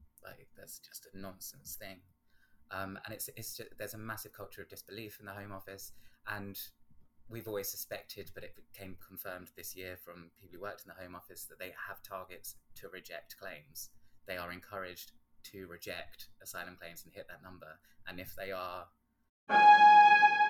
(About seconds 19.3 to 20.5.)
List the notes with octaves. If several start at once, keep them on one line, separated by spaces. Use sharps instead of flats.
G#5